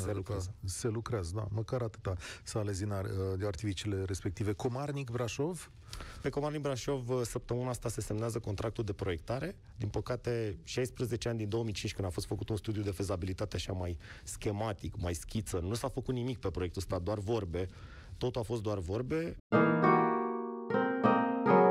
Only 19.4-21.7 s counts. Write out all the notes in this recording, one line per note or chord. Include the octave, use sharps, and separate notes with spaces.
E3 A#3 D#4 F5
A#3 E4 F#4 G4
C4 A#4
A#3 C4 D#5
F#3 B3 G#4 A#4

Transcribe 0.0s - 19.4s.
Se lucrează. Se lucrează, da. Măcar atâta s-a ales din ar- de artificiile respective. Comarnic, Brașov? Pe Comarnic Brașov, uh, săptămâna asta se semnează contractul de proiectare. Din păcate, 16 ani din 2005, când a fost făcut un studiu de fezabilitate așa mai schematic, mai schiță, nu s-a făcut nimic pe proiectul ăsta, doar vorbe. Totul a fost doar vorbe.